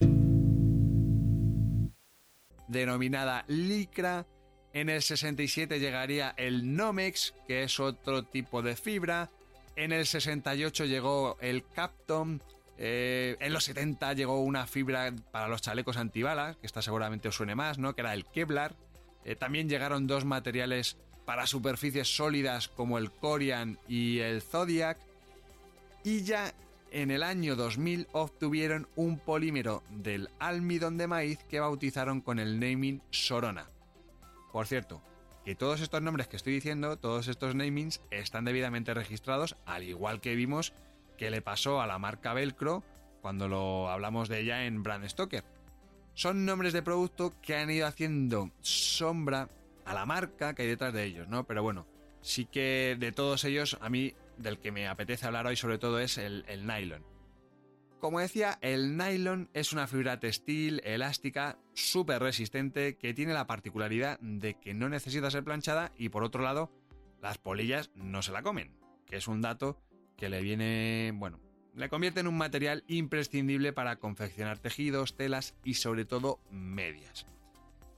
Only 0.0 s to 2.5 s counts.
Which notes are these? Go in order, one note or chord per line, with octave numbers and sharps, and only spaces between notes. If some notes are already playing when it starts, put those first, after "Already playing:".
G#1 A2 C#3 E3